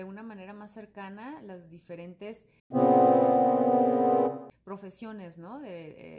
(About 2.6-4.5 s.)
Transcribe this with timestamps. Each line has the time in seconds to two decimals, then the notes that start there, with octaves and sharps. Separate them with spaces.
2.73 A#2 C#3 B3 C4